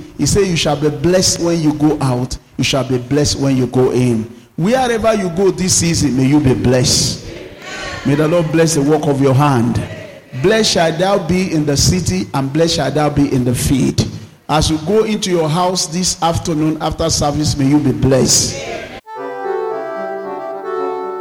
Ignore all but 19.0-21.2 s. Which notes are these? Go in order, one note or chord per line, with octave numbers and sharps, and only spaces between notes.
A4
C#3 G4 B4
G3 F#4 A4
C#3 E4 G4
G3
G4
C#3 D4 F#4
E4 G4
G3
F#4 A4
C#3
G3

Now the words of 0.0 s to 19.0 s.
He said, You shall be blessed when you go out you shall be blessed when you go in. Wherever you go this season, may you be blessed. May the Lord bless the work of your hand. Blessed shall thou be in the city, and blessed shall thou be in the field. As you go into your house this afternoon after service, may you be blessed.